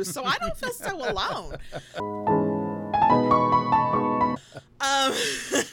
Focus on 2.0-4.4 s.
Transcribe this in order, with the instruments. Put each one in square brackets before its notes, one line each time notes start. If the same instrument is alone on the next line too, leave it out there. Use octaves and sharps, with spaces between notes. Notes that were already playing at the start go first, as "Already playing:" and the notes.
Already playing: [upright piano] G#2 G#3 B5
G#2 E3 G#3 C#4 A5
G#5
A5
B2 G#3 B3 D#4 B5
C#6
B5
A5
B2 G#3 B3 D#4 C#6
B5